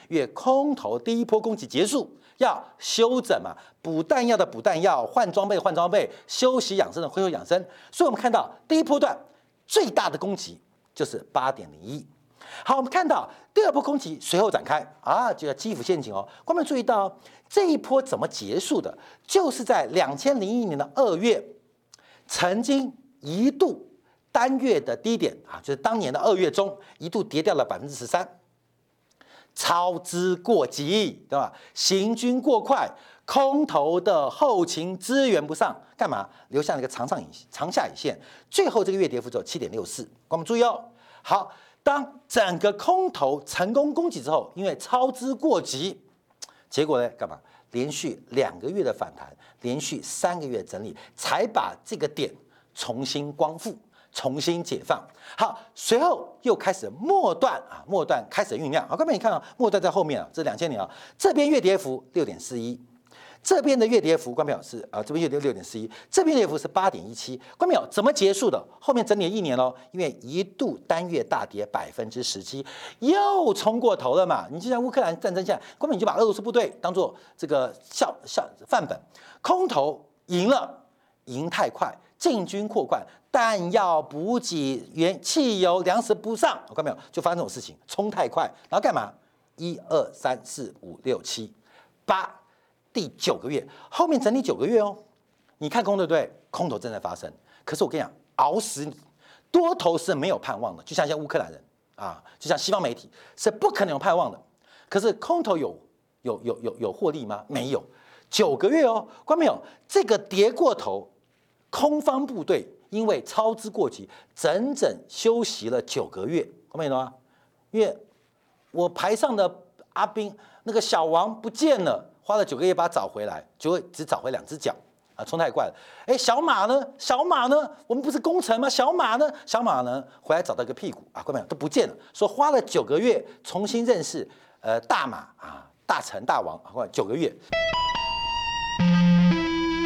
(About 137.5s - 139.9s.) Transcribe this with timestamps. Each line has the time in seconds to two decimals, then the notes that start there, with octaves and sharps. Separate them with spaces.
137.53 E5
137.74 B5
137.95 A#5
138.80 F3
139.31 E4